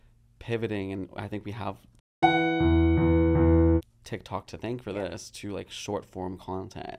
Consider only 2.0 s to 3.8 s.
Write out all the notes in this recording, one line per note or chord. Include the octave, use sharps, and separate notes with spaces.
E3 F#5
E2
E2
E2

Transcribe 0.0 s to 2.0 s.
pivoting, and I think we have